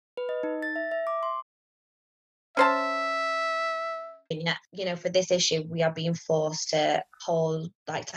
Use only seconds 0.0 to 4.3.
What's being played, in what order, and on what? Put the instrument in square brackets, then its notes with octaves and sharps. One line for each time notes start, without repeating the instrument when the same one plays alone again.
[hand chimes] B4
D#5
D#4
A6
E5
E5
D6
C6
[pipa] C#4 C5 A5 [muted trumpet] E5